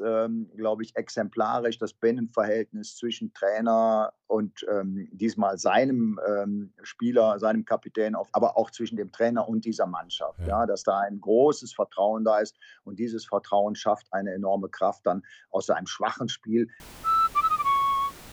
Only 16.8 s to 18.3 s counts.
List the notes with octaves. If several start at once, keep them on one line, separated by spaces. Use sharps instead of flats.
E6
D6
E6
D#6
D6
C#6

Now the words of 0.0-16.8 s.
ähm, glaube ich, exemplarisch das Binnenverhältnis zwischen Trainer und ähm, diesmal seinem ähm, Spieler, seinem Kapitän, aber auch zwischen dem Trainer und dieser Mannschaft. Ja. ja. dass da ein großes Vertrauen da ist und dieses Vertrauen schafft eine enorme Kraft, dann aus einem schwachen Spiel